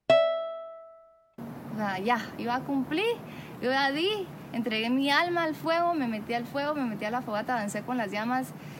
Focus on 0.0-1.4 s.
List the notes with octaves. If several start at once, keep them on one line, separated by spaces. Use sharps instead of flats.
E5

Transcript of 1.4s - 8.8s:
O sea, ya, iba a cumplir, yo ya di, entregué mi alma al fuego, me metí al fuego, me metí a la fogata, avancé con las llamas